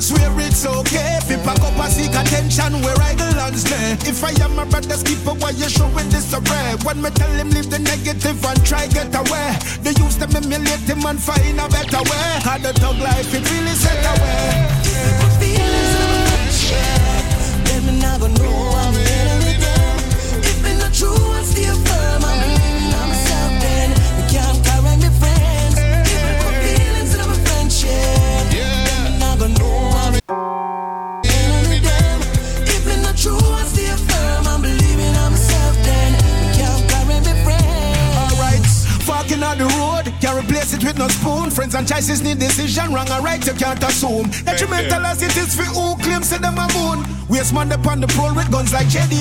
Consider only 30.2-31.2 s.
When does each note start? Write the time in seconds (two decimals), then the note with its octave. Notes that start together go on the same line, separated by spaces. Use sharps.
30.29 F#3 G4 C6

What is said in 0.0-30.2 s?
swear it's okay. If you pack up and seek attention where I lands lay. If I am a brother's keeper, why you showing this array? When me tell him leave the negative and try get away. They used to emulate him and find a better way. Had the thug life, it really set away. Feelings in my friendship, then we not gonna know I'm the enemy. If we not true, I stay